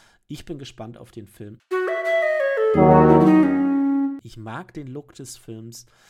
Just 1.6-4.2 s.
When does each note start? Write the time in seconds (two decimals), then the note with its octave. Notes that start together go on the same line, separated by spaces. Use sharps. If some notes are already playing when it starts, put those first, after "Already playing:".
1.71 F#4
1.88 E5
2.05 E5
2.22 D#5
2.40 C#5
2.57 A4
2.74 D#2 D#3 F#3 G#4
2.91 F#4
3.09 E4
3.20 E4
3.25 D#4
3.43 C#4